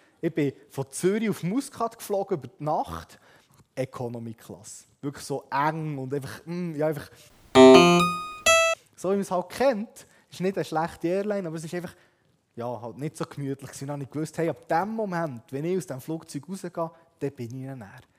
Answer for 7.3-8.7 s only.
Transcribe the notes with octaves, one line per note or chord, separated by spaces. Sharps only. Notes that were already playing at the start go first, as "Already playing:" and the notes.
C3
F3
D#6
E5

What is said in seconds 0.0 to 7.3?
ich bin von Zürich auf Muscat geflogen über die Nacht Economy Class. Wirklich so eng und einfach, mm, ja, einfach